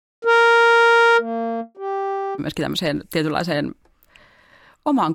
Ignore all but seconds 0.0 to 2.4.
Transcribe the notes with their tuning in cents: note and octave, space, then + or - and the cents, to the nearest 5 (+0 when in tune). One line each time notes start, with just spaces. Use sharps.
A#4 +0
A#3 -30
G4 +0